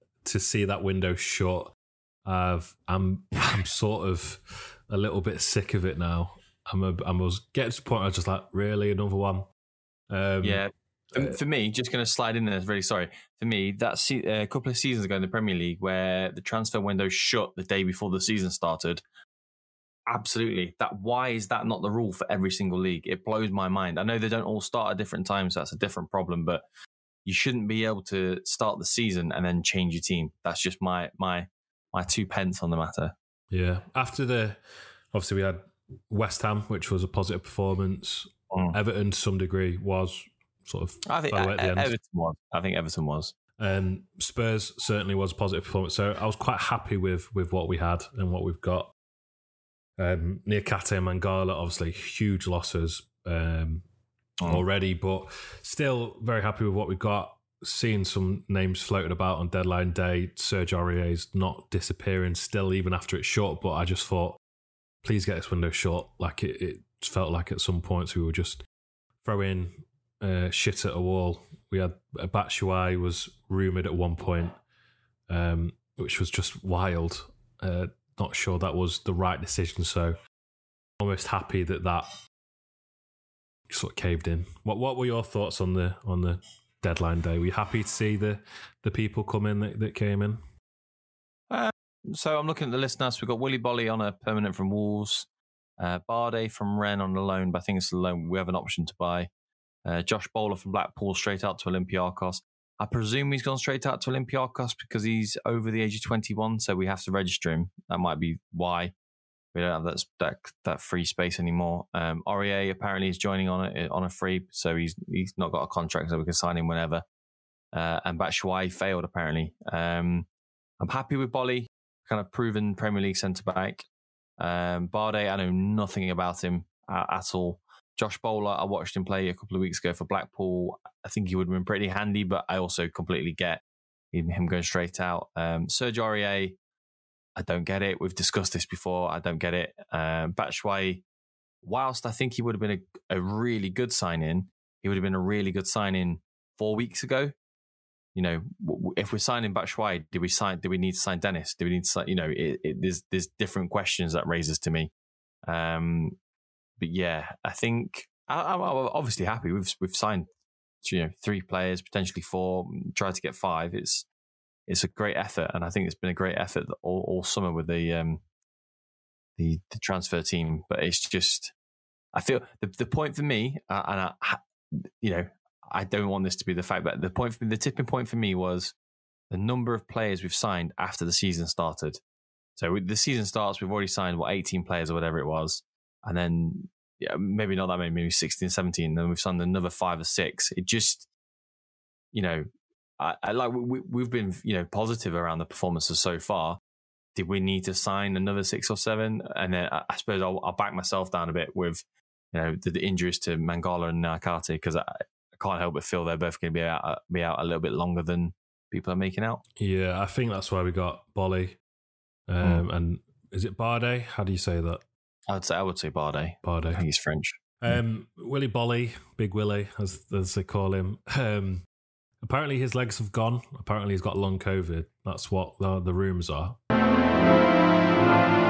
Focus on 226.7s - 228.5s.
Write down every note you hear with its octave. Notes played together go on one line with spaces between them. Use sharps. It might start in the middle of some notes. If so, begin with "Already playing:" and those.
Already playing: E2 B2 A3 C4
G#2 F3 C4 E4
A2 E3 D4 F4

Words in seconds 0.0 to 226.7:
to see that window shut. I've, I'm I'm sort of a little bit sick of it now. I'm a, I was getting to the point. I was just like, really another one. Um, yeah. For, uh, for me, just going to slide in there, really sorry. For me, that se- a couple of seasons ago in the Premier League, where the transfer window shut the day before the season started, absolutely. That why is that not the rule for every single league? It blows my mind. I know they don't all start at different times. So that's a different problem, but you shouldn't be able to start the season and then change your team. That's just my my my two pence on the matter. yeah. After the obviously we had West Ham, which was a positive performance. Mm. Everton, to some degree, was sort of I think by the at the end. Everton was. I think Everton was. Um, Spurs certainly was a positive performance. So I was quite happy with with what we had and what we've got. Um, Niakhaté and Mangala, obviously huge losses um, Mm. already, but still very happy with what we've got. Seeing some names floating about on deadline day, Serge Aurier's not disappearing still, even after it's short. But I just thought, please get this window short. Like it, it felt like at some points we were just throwing uh, shit at a wall. We had a Batshuayi was rumored at one point, um, which was just wild. Uh, not sure that was the right decision. So almost happy that that sort of caved in. What What were your thoughts on the on the deadline day? Were you happy to see the the people come in that, that came in? So I'm looking at the list now. So we've got Willy Boly on a permanent from Wolves, uh, Badé from Rennes on a loan, but I think it's a loan. We have an option to buy. Uh, Josh Bowler from Blackpool straight out to Olympiacos. I presume he's gone straight out to Olympiacos because he's over the age of 21, so we have to register him. That might be why we don't have that that, that free space anymore. Um, Aurier apparently is joining on a, on a free, so he's he's not got a contract, so we can sign him whenever. Uh, and Batshuayi failed apparently. Um, I'm happy with Boly kind of proven Premier League centre back. Um, Badé, I know nothing about him uh, at all. Josh Bowler, I watched him play a couple of weeks ago for Blackpool. I think he would have been pretty handy, but I also completely get him going straight out. Um, Serge Aurier, I don't get it. We've discussed this before. I don't get it. Um, Batshuayi, whilst I think he would have been a, a really good sign in, he would have been a really good sign in four weeks ago you know, if we're signing Batshuayi, do we sign? Do we need to sign Dennis? Do we need to sign? You know, it, it, there's there's different questions that raises to me. Um, but yeah, I think I, I'm I'm obviously happy. We've we've signed, you know, three players, potentially four. Tried to get five. It's it's a great effort, and I think it's been a great effort all, all summer with the um the the transfer team. But it's just, I feel the the point for me, uh, and I, you know, I don't want this to be the fact, but the point, for, me, the tipping point for me was the number of players we've signed after the season started. So the season starts, we've already signed what 18 players or whatever it was, and then yeah, maybe not that many, maybe 16, 17. Then we've signed another five or six. It just, you know, I, I like we, we've been you know positive around the performances so far. Did we need to sign another six or seven? And then I, I suppose I'll, I'll back myself down a bit with you know the, the injuries to Mangala and Niakhaté because I, I can't help but feel they're both going to be out be out a little bit longer than people are making out. Yeah, I think that's why we got Boly. Um, mm. And is it Bardet? How do you say that? I would say I would say Bardet. Bardet. I think he's French. Um, Willy Boly, Big Willie, as as they call him. Um, apparently his legs have gone. Apparently he's got long COVID. That's what the, the rumors are.